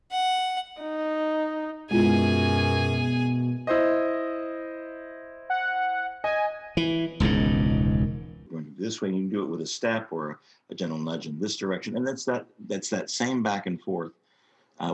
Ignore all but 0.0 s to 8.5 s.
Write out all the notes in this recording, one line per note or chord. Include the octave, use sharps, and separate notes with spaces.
F#5
D#4
F#2 B2 G#3 E4 F4 G#4 G#5
E4 C5 D#5
F#5
D#5 G#5
E3
E1 C#2 G#2 D#3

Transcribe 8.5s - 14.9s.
going to do this way. You can do it with a step or a, a gentle nudge in this direction, and that's that that's that same back and forth uh,